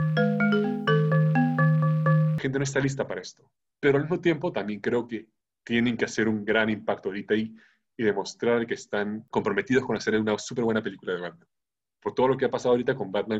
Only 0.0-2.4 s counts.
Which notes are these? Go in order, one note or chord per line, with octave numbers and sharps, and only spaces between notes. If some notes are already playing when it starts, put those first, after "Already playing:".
Already playing: D#3
G#3 B4
G#3
G#4
B3
D#3 A4
D#3
B3
D#3
D#3
D#3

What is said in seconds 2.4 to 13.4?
gente no está lista para esto. Pero al mismo tiempo también creo que tienen que hacer un gran impacto ahorita y, y demostrar que están comprometidos con hacer una súper buena película de banda por todo lo que ha pasado ahorita con Batman,